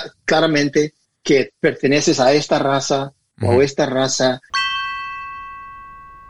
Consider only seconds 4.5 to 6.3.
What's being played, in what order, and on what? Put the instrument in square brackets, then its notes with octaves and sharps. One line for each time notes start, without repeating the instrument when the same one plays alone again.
[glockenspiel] C#6 G6 B6 E7 G7